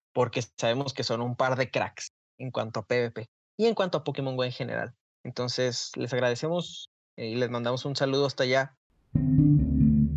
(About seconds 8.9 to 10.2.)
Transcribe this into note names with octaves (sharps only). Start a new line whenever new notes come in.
D3 C4
D3 D4
D2 C4
D3 A3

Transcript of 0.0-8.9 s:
porque sabemos que son un par de cracks en cuanto a PvP y en cuanto a Pokémon Go en general. Entonces les agradecemos y les mandamos un saludo hasta allá